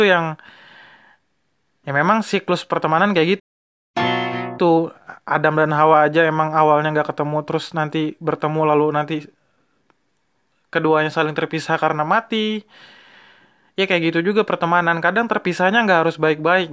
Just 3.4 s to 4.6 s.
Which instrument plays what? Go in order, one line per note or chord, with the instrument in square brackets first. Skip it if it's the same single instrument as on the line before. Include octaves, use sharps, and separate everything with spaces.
[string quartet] B2 F#3 [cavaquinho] F4 A5 C#6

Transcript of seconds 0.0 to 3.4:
yang ya memang siklus pertemanan kayak